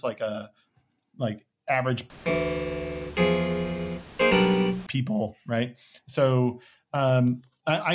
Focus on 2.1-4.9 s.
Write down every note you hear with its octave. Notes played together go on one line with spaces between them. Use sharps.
D2 E3
E2 F3 G#4
A#3 D#4 G#4 C5
B1 G3 B3 D4 A#4 A5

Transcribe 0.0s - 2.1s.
like a like average